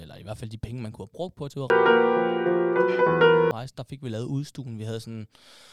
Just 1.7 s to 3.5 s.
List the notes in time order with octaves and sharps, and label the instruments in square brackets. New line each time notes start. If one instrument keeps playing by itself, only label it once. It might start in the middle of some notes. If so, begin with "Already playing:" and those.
Already playing: [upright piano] A#2 F3 F#4 G4 A#4 B4
A#3 A#4
F3
F3
F#3 B4
B4
E2
A#4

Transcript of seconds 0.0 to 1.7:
eller i hvert fald de penge, man kunne have brugt på at tage ud og